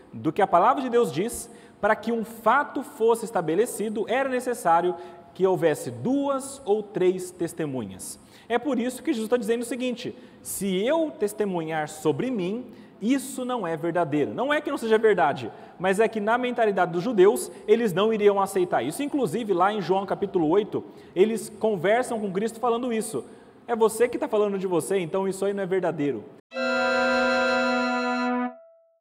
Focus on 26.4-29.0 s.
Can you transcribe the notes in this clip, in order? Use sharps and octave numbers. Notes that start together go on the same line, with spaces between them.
B3 C5 E5 F6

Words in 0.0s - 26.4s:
do que a palavra de Deus diz, para que um fato fosse estabelecido, era necessário que houvesse duas ou três testemunhas. É por isso que Jesus está dizendo o seguinte: se eu testemunhar sobre mim, isso não é verdadeiro. Não é que não seja verdade, mas é que na mentalidade dos judeus, eles não iriam aceitar isso. Inclusive, lá em João capítulo 8, eles conversam com Cristo falando isso. É você que está falando de você, então isso aí não é verdadeiro.